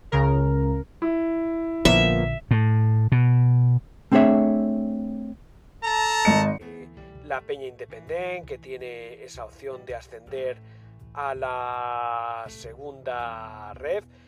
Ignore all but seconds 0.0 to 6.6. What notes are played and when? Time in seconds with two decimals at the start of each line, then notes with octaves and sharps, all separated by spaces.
0.12 C#2 C#3 A#4
1.02 E4
1.85 A#1 D3 F3 A#3 B3 E5
2.51 A2
3.12 B2
4.12 A3 C4 D4 G#4 C#5 E5
5.84 A4 A5 A#5
6.25 G#1 D#5 C#7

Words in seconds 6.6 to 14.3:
la Peña Independiente que tiene esa opción de ascender a la segunda red.